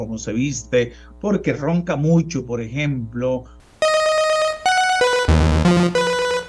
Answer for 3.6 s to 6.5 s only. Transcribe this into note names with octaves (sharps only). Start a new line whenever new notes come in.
D#5
F#5
B4
D#2
F3
B4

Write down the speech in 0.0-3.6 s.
cómo se viste, porque ronca mucho, por ejemplo,